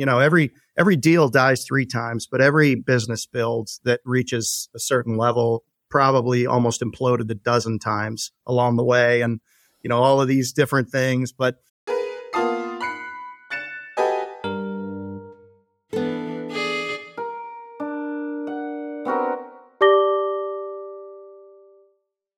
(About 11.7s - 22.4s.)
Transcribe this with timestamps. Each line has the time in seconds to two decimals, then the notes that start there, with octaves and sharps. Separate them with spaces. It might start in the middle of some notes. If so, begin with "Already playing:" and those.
11.87 G#4 A#4 B4
12.33 A#3 B3 F4 A5 D#6 C7
12.81 B5 F#6 C7 C#7
13.50 F#6 A6 C#7 E7
13.97 F#4 G4 A4 B4 D#5 G#5
14.44 G2 A#4
15.93 E3 B3 D4 A4
16.51 G#4 D5
17.17 A#4
17.80 D4
18.47 F#5
19.05 B3 C4 F#4 A#4
19.81 G4 D5 A5 D6 A#6 G7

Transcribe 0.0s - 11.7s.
know, every, every deal dies three times, but every business builds that reaches a certain level probably almost imploded a dozen times along the way. And, you know, all of these different things. But